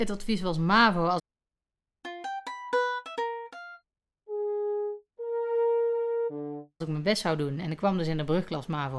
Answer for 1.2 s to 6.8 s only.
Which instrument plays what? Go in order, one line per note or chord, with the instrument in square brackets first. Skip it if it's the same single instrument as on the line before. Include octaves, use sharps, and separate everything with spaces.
[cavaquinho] F4
G5
B5
B4
E5
A#4
F5
[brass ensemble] G#4
A#4
D3